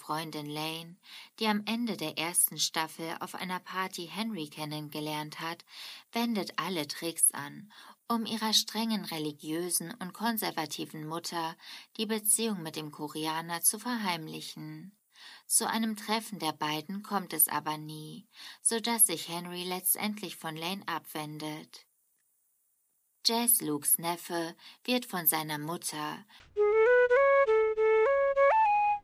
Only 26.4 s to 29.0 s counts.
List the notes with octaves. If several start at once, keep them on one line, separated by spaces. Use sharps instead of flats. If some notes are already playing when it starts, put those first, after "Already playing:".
G#4
A4
B4
B4
C#5
A4
A4
C#5
C#5
A5
G#5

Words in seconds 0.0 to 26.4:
Freundin Lane, die am Ende der ersten Staffel auf einer Party Henry kennengelernt hat, wendet alle Tricks an, um ihrer strengen religiösen und konservativen Mutter die Beziehung mit dem Koreaner zu verheimlichen. Zu einem Treffen der beiden kommt es aber nie, so dass sich Henry letztendlich von Lane abwendet. Jess, Lukes Neffe, wird von seiner Mutter,